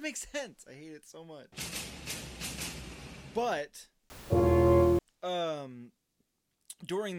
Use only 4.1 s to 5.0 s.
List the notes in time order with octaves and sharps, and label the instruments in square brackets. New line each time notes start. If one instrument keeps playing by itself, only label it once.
[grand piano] E1 [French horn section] F4 C#5